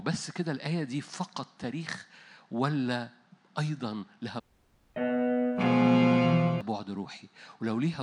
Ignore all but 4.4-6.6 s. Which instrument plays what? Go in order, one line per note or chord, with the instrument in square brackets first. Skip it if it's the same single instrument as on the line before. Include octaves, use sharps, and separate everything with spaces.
[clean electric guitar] B3 D#5
[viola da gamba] B2 F3 B3 [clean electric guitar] F#3 G#3
[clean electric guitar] E3